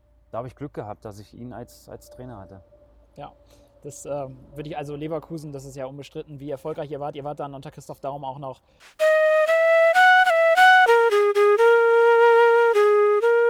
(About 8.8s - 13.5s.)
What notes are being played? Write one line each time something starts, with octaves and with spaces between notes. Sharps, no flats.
D#5
E5
F#5
F#5
E5
F#5
A#4
G#4
G#4
A#4
G#4
A#4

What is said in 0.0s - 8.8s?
da habe ich Glück gehabt, dass ich ihn als, als Trainer hatte. Ja, das ähm, würde ich, also Leverkusen, das ist ja unbestritten, wie erfolgreich ihr wart. Ihr wart dann unter Christoph Daum auch noch